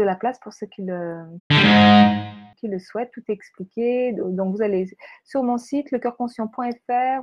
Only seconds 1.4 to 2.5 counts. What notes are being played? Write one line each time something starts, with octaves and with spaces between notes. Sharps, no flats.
D3
G3
G#2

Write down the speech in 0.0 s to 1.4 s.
la place pour ceux qui le,